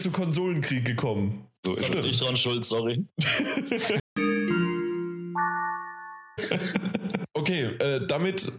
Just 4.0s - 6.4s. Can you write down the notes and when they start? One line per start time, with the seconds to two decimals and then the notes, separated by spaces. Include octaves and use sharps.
4.16 G#3 D4 A#4 C#7
4.48 F3 F4
5.35 A5 C#6 D6 F#6 A6 A#6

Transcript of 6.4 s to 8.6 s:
okay, äh, damit